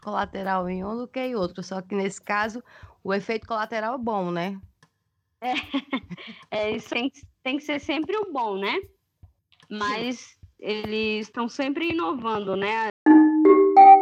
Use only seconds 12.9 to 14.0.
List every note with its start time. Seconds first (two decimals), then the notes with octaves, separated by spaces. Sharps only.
13.06 D#4
13.45 G4
13.77 G5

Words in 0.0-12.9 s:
colateral em um do que em outro. Só que nesse caso, o efeito colateral é bom, né? É, isso tem, que- tem que ser sempre o bom, né? Mas eles estão sempre inovando, né?